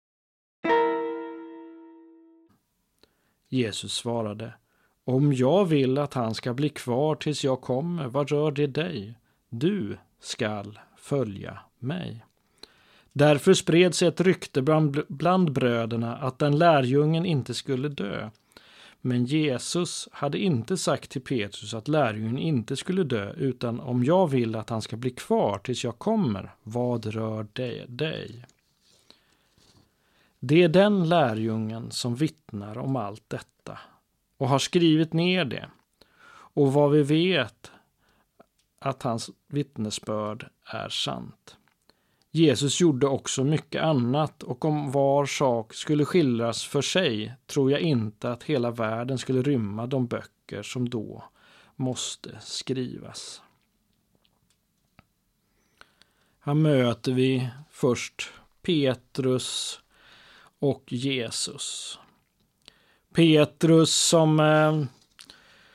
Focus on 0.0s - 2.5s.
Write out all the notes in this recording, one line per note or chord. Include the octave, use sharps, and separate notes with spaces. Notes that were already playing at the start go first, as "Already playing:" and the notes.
E4 A#4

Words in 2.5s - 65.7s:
Jesus svarade, om jag vill att han ska bli kvar tills jag kommer, vad rör det dig? Du skall följa mig. Därför spred sig ett rykte bland, bland bröderna att den lärjungen inte skulle dö. Men Jesus hade inte sagt till Petrus att lärjungen inte skulle dö, utan om jag vill att han ska bli kvar tills jag kommer, vad rör det dig? Det är den lärjungen som vittnar om allt detta och har skrivit ner det. Och vad vi vet att hans vittnesbörd är sant. Jesus gjorde också mycket annat och om var sak skulle skildras för sig tror jag inte att hela världen skulle rymma de böcker som då måste skrivas. Här möter vi först Petrus och Jesus. Petrus som eh,